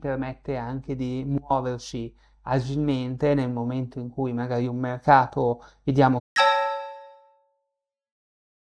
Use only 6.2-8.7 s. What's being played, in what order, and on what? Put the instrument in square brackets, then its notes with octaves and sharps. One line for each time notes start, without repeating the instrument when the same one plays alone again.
[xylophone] C#5 G5 A5 E6 G#6 A#6